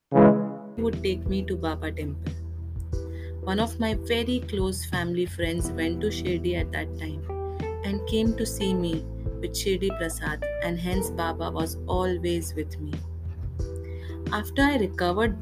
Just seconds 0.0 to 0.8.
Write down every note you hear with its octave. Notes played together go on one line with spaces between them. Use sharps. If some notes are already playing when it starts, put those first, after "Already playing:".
C#3 E3 G#3